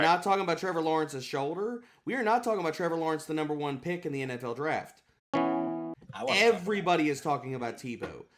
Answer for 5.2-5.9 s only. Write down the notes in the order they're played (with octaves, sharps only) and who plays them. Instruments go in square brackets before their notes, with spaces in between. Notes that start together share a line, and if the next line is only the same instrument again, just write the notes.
[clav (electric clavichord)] E3 B3 C#4